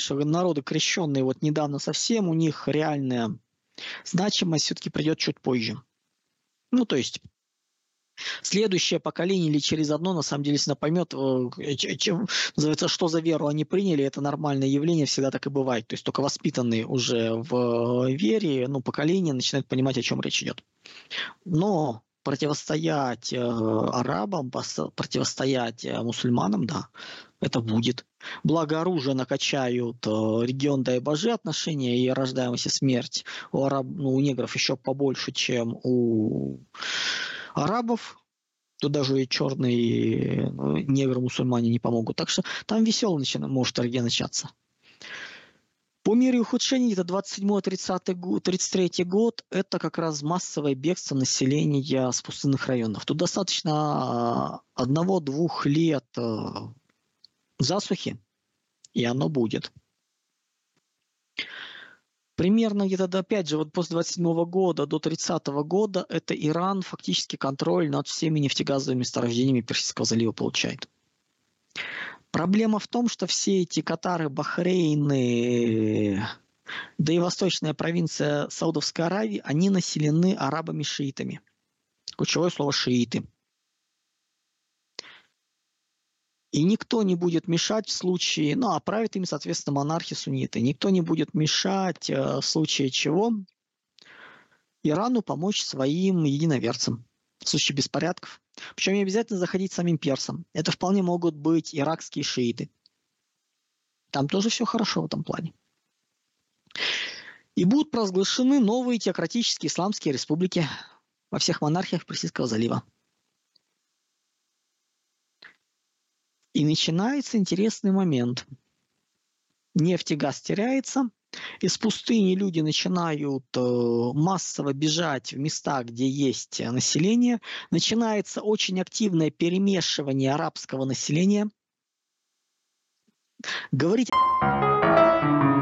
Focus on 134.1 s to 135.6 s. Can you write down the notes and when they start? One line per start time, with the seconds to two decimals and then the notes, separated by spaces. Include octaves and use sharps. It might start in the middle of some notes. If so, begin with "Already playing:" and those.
134.12 C6
134.42 C#2
134.62 G#4
134.82 A1
134.97 E4
135.22 D3
135.41 C#3